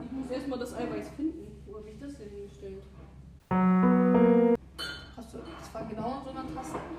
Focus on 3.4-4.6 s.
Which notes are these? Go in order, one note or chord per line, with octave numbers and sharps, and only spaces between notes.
F#3
B3
A#3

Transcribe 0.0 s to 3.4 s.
Ich muss erstmal das Eiweiß finden. Wo habe ich das denn hingestellt?